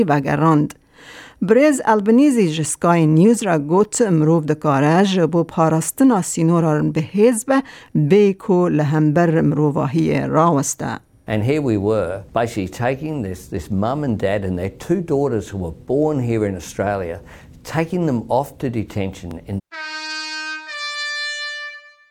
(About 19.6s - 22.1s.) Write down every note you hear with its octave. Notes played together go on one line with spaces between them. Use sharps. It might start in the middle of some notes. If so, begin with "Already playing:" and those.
D#4
D5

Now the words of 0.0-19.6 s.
وگراند. بریز البنیزی جسکای نیوز را گوت مروف دکاره بو پاراستنا سینورا به حزب بیکو لهمبر مروواهی راوسته. And here we were, basically taking this, this mum and dad and their two daughters who were born here in Australia, taking them off to detention in